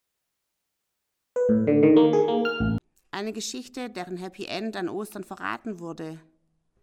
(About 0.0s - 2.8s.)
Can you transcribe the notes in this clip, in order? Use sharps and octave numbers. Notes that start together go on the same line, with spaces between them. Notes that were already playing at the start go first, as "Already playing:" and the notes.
B4
A2
D3
D#3
A#3
G#4
A#3
F6
A1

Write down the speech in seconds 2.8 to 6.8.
Eine Geschichte, deren Happy End an Ostern verraten wurde.